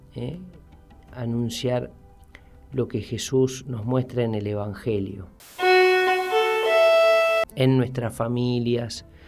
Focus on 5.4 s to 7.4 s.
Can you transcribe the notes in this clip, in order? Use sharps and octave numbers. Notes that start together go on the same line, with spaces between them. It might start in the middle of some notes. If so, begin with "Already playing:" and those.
F#4
A4
E5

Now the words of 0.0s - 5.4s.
eh, anunciar lo que Jesús nos muestra en el Evangelio,